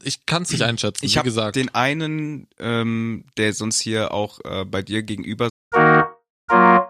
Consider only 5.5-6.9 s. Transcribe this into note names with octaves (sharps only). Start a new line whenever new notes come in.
D#3 A#3 D#4 F#4 A#4
F#3 A#3 F4 A#4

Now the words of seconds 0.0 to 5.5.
Ich kann es nicht einschätzen. Ich wie habe gesagt, den einen, ähm, der sonst hier auch äh, bei dir gegenüber